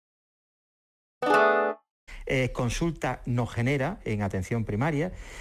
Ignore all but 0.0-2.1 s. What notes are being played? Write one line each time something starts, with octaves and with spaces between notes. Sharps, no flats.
A3 B3 D4 G#4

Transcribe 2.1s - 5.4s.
eh, consulta nos genera en atención primaria